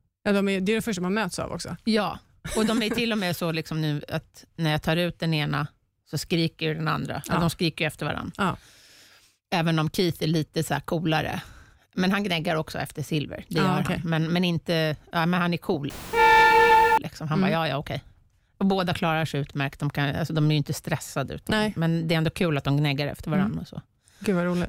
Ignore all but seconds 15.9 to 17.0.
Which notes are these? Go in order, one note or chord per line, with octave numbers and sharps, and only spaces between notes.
A#4 A5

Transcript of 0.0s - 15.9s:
Ja, de är, det är det första man möts av också. Ja, och de är till och med så liksom nu att när jag tar ut den ena så skriker den andra. Ja. De skriker efter varandra. Ja. Även om Keith är lite så coolare. Men han gnäggar också efter Silver. Det gör okej. han. Men, men, inte, ja, men han är cool.